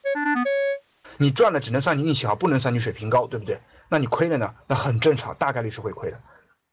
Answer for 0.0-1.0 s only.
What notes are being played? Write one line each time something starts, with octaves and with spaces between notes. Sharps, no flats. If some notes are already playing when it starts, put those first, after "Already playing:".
C#5
D4
D4
B3
C#5